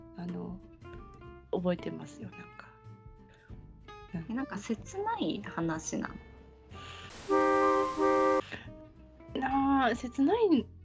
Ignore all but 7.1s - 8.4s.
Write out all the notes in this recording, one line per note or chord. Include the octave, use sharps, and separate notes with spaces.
D#4 G4 C5
C6
D#4 G4 C5